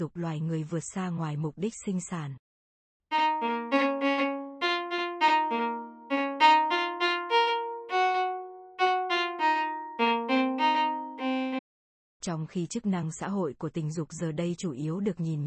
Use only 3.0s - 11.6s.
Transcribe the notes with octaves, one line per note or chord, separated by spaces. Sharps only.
D#4
A#3
C#4
C#4
F4
F4
D#4
A#3
C#4
D#4
F4
F4
A#4
F#4
F#4
F4
D#4
A#3
C4
D#4
C4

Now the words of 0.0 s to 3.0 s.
dục loài người vượt xa ngoài mục đích sinh sản.